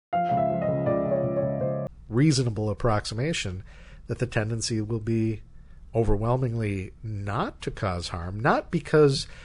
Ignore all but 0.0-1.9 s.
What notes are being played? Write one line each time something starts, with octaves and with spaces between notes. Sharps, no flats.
F3 F5
C#2 F5
E5
F3
D#5
C#3
C#2 D5
C#2
C#5
C#2
C#5
C#2
C#2 C5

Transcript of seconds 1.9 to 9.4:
reasonable approximation that the tendency will be overwhelmingly not to cause harm, not because